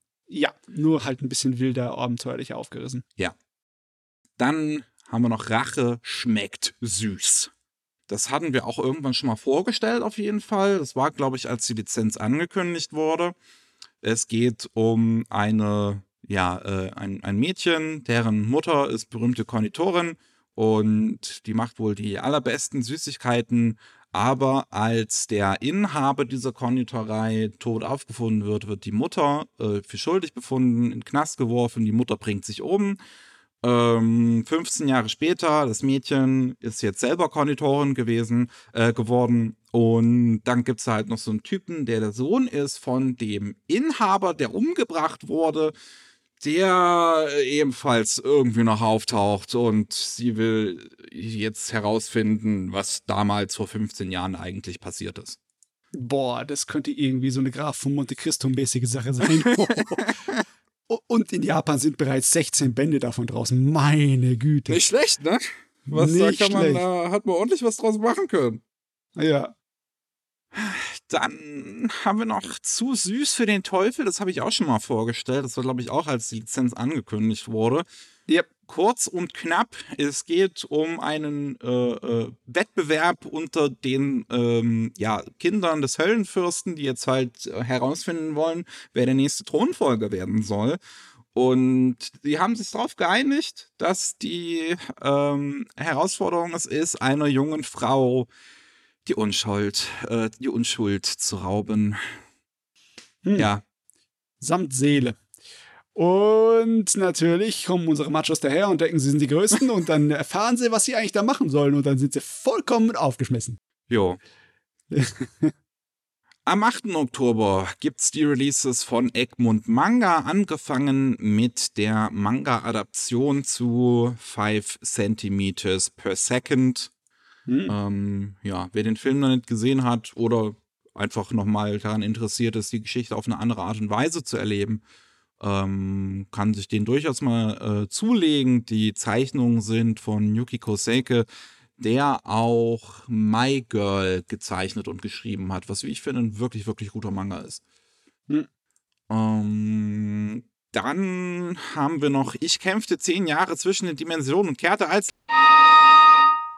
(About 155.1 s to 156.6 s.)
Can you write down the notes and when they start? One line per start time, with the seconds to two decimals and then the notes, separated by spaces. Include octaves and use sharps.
155.31 A#5 D#6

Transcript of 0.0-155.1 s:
Ja, nur halt ein bisschen wilder, abenteuerlich aufgerissen. Ja. Dann haben wir noch Rache schmeckt süß. Das hatten wir auch irgendwann schon mal vorgestellt, auf jeden Fall. Das war, glaube ich, als die Lizenz angekündigt wurde. Es geht um eine ja, äh, ein, ein Mädchen, deren Mutter ist berühmte Konditorin und die macht wohl die allerbesten Süßigkeiten. Aber als der Inhaber dieser Konditorei tot aufgefunden wird, wird die Mutter äh, für schuldig befunden, in den Knast geworfen, die Mutter bringt sich um. Ähm, 15 Jahre später, das Mädchen ist jetzt selber Konditorin gewesen, äh, geworden. Und dann gibt es halt noch so einen Typen, der der Sohn ist von dem Inhaber, der umgebracht wurde der ebenfalls irgendwie noch auftaucht und sie will jetzt herausfinden, was damals vor 15 Jahren eigentlich passiert ist. Boah, das könnte irgendwie so eine Graf von Monte Cristo-mäßige Sache sein. und in Japan sind bereits 16 Bände davon draußen. Meine Güte. Nicht schlecht, ne? Was Nicht da kann man, da hat man ordentlich was draus machen können. Ja. Dann haben wir noch zu süß für den Teufel. Das habe ich auch schon mal vorgestellt. Das war, glaube ich, auch als die Lizenz angekündigt wurde. Yep. kurz und knapp, es geht um einen äh, äh, Wettbewerb unter den ähm, ja, Kindern des Höllenfürsten, die jetzt halt äh, herausfinden wollen, wer der nächste Thronfolger werden soll. Und sie haben sich darauf geeinigt, dass die ähm, Herausforderung es ist, einer jungen Frau die Unschuld, äh, die Unschuld zu rauben. Hm. Ja. Samt Seele. Und natürlich kommen unsere Machos daher und denken, sie sind die Größten und dann erfahren sie, was sie eigentlich da machen sollen und dann sind sie vollkommen aufgeschmissen. Jo. Am 8. Oktober gibt's die Releases von Egmont Manga, angefangen mit der Manga-Adaption zu 5 cm per second. Hm. Ähm, ja, wer den Film noch nicht gesehen hat oder einfach nochmal daran interessiert ist, die Geschichte auf eine andere Art und Weise zu erleben, ähm, kann sich den durchaus mal äh, zulegen. Die Zeichnungen sind von Yukiko Seike, der auch My Girl gezeichnet und geschrieben hat, was wie ich finde ein wirklich, wirklich guter Manga ist. Hm. Ähm, dann haben wir noch Ich kämpfte zehn Jahre zwischen den Dimensionen und kehrte als